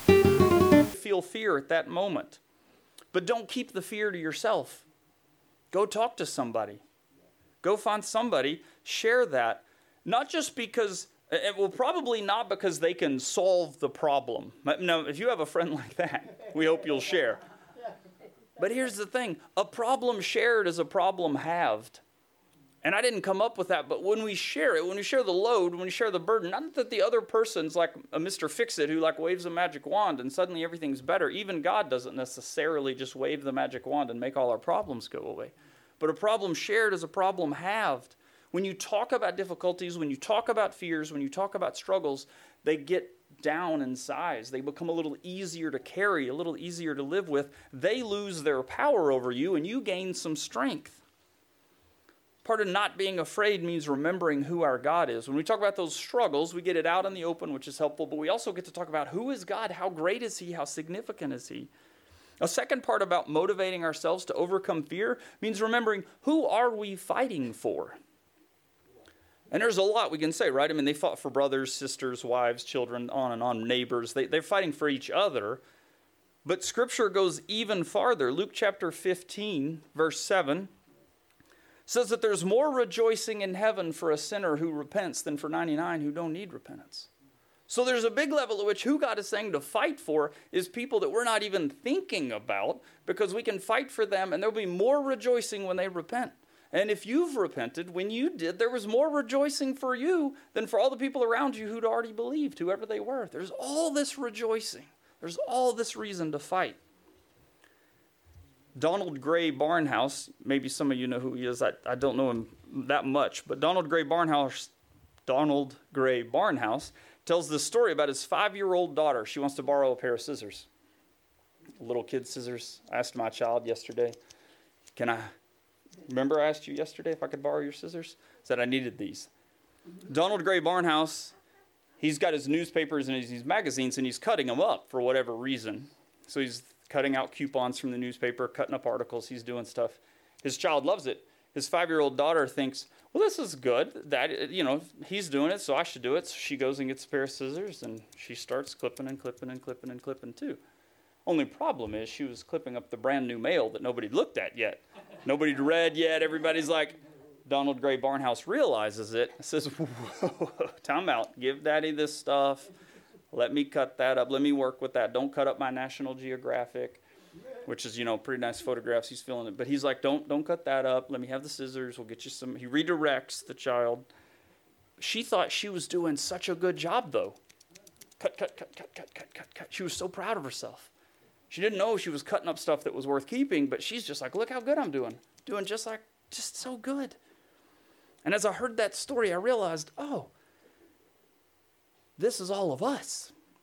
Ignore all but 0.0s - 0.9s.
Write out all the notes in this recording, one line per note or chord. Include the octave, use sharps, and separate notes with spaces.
A3 G4
C#3 G4
G#3 F#4
F4
G#3 F#4
B2 D4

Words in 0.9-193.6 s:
feel fear at that moment. But don't keep the fear to yourself. Go talk to somebody. Go find somebody, share that, not just because, eh, eh, well, probably not because they can solve the problem. No, if you have a friend like that, we hope you'll share. But here's the thing a problem shared is a problem halved. And I didn't come up with that, but when we share it, when we share the load, when we share the burden, not that the other person's like a Mr. Fix It who like waves a magic wand and suddenly everything's better. Even God doesn't necessarily just wave the magic wand and make all our problems go away. But a problem shared is a problem halved. When you talk about difficulties, when you talk about fears, when you talk about struggles, they get down in size. They become a little easier to carry, a little easier to live with. They lose their power over you, and you gain some strength. Part of not being afraid means remembering who our God is. When we talk about those struggles, we get it out in the open, which is helpful, but we also get to talk about who is God, how great is He, how significant is He. A second part about motivating ourselves to overcome fear means remembering who are we fighting for? And there's a lot we can say, right? I mean, they fought for brothers, sisters, wives, children, on and on, neighbors. They, they're fighting for each other. But Scripture goes even farther. Luke chapter 15, verse 7 says that there's more rejoicing in heaven for a sinner who repents than for 99 who don't need repentance. So there's a big level at which who God is saying to fight for is people that we're not even thinking about because we can fight for them and there'll be more rejoicing when they repent. And if you've repented, when you did, there was more rejoicing for you than for all the people around you who'd already believed, whoever they were. There's all this rejoicing, there's all this reason to fight. Donald Grey Barnhouse, maybe some of you know who he is. I, I don't know him that much, but Donald Grey Barnhouse, Donald Grey Barnhouse tells this story about his five-year-old daughter. She wants to borrow a pair of scissors, little kid scissors. I asked my child yesterday, "Can I Remember, I asked you yesterday if I could borrow your scissors? Said I needed these. Donald Grey Barnhouse, he's got his newspapers and his magazines, and he's cutting them up for whatever reason. So he's cutting out coupons from the newspaper, cutting up articles, he's doing stuff. His child loves it. His five year old daughter thinks, well, this is good. That you know, he's doing it, so I should do it. So she goes and gets a pair of scissors and she starts clipping and clipping and clipping and clipping too. Only problem is she was clipping up the brand new mail that nobody looked at yet. Nobody'd read yet. Everybody's like, Donald Grey Barnhouse realizes it. Says, Whoa, time out. Give daddy this stuff. Let me cut that up. Let me work with that. Don't cut up my National Geographic, which is, you know, pretty nice photographs. He's feeling it. But he's like, don't, don't cut that up. Let me have the scissors. We'll get you some. He redirects the child. She thought she was doing such a good job, though. Cut, cut, cut, cut, cut, cut, cut, cut. She was so proud of herself. She didn't know she was cutting up stuff that was worth keeping, but she's just like, look how good I'm doing. Doing just like, just so good. And as I heard that story, I realized, oh, this is all of us.